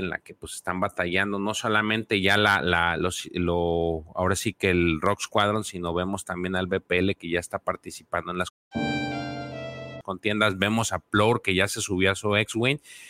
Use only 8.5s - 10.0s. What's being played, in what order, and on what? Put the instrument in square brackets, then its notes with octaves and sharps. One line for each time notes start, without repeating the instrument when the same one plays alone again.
[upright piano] F1 D#2 D3 [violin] G5
[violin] F5
E5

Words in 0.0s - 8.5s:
en la que pues están batallando, no solamente ya la, la los, lo, ahora sí que el Rock Squadron, sino vemos también al BPL que ya está participando en las